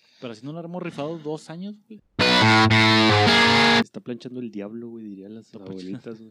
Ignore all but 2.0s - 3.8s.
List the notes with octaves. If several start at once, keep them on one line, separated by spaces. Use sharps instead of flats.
B1 B4
A2
A2
G#2
A#3 G#4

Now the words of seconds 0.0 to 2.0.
Pero así no lo hemos rifado dos años, güey.